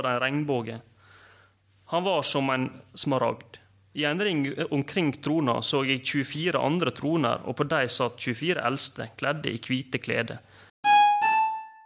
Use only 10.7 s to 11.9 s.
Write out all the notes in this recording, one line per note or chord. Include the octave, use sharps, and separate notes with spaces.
G#5
A5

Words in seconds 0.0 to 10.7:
det en regnbue. Han var som en smaragd. I en ring omkring trona så jeg 24 andre troner, og på dem satt 24 eldste, kledde i hvite klede,